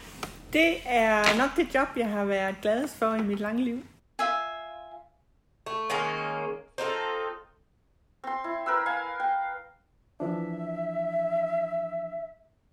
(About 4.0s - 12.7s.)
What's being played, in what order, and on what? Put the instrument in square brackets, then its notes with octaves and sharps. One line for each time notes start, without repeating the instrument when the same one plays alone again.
[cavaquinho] F4 E5 G#5
[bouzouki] A3
D#3 G#3 A#3 C#4
C4 D#4 F4 A4
[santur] C4 C6
E4
A#4 B4 E6
F5 G#5
G5
[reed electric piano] E3 F3 D4 [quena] E5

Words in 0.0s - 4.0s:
det er nok det job, jeg har været gladest for i mit lange liv.